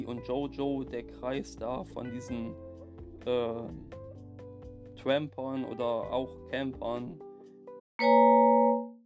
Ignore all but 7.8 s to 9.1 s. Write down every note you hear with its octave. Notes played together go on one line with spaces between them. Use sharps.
A#3 B4 C#5 G#5 A#5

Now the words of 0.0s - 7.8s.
und Jojo, der Kreis da von diesen äh, Trampern oder auch Campern,